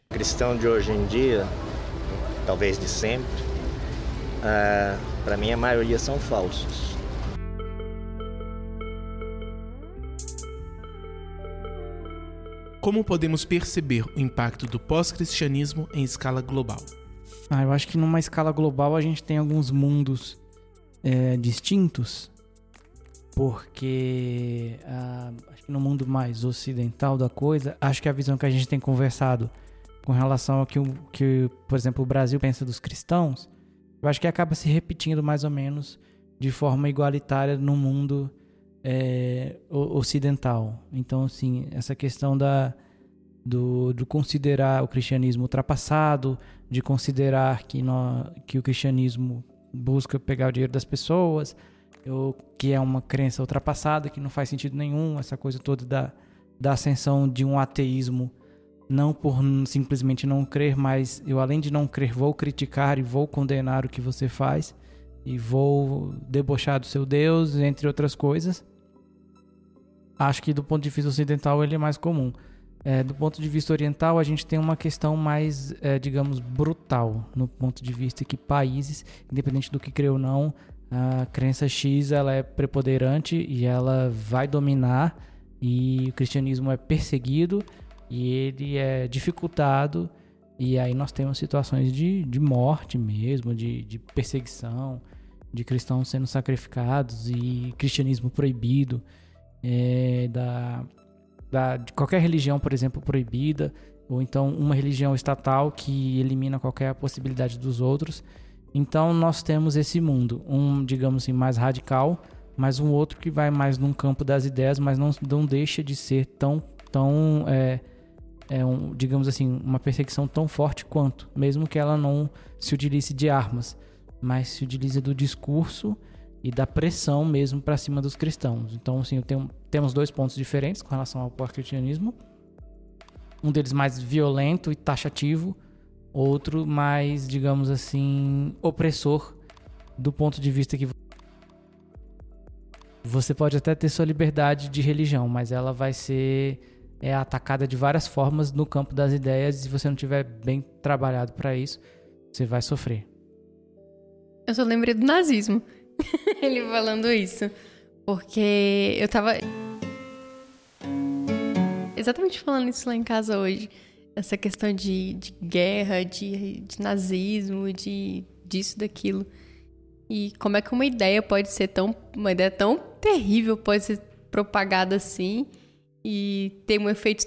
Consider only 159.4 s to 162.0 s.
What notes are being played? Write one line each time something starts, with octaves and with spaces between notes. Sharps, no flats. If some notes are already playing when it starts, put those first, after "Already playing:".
C3 A3
C4
G2 C#3
A3 C#4
A2 D3 F#3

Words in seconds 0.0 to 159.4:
Cristão de hoje em dia, talvez de sempre, uh, ah, para mim a maioria são falsos. Como podemos perceber o impacto do pós-cristianismo em escala global? Ah, eu acho que numa escala global a gente tem alguns mundos é, distintos, porque ah, acho que no mundo mais ocidental da coisa, acho que a visão que a gente tem conversado com relação ao que, que por exemplo, o Brasil pensa dos cristãos, eu acho que acaba se repetindo mais ou menos de forma igualitária no mundo é, ocidental. Então, assim, essa questão da, do, do considerar o cristianismo ultrapassado, de considerar que, no, que o cristianismo busca pegar o dinheiro das pessoas, ou que é uma crença ultrapassada, que não faz sentido nenhum, essa coisa toda da, da ascensão de um ateísmo, não por simplesmente não crer, mas eu, além de não crer, vou criticar e vou condenar o que você faz, e vou debochar do seu Deus, entre outras coisas acho que do ponto de vista ocidental ele é mais comum. É, do ponto de vista oriental, a gente tem uma questão mais, é, digamos, brutal, no ponto de vista que países, independente do que crê ou não, a crença X ela é preponderante e ela vai dominar, e o cristianismo é perseguido e ele é dificultado, e aí nós temos situações de, de morte mesmo, de, de perseguição, de cristãos sendo sacrificados e cristianismo proibido é, da, da, de qualquer religião, por exemplo, proibida, ou então uma religião estatal que elimina qualquer possibilidade dos outros. Então nós temos esse mundo, um, digamos assim, mais radical, mas um outro que vai mais num campo das ideias, mas não, não deixa de ser tão, tão é, é um, digamos assim, uma perseguição tão forte quanto, mesmo que ela não se utilize de armas, mas se utilize do discurso e da pressão mesmo para cima dos cristãos. Então, assim, tenho, temos dois pontos diferentes com relação ao pós-cristianismo. Um deles mais violento e taxativo, outro mais, digamos assim, opressor do ponto de vista que você pode até ter sua liberdade de religião, mas ela vai ser é atacada de várias formas no campo das ideias e se você não tiver bem trabalhado para isso, você vai sofrer. Eu só lembrei do nazismo. ele falando isso. Porque eu tava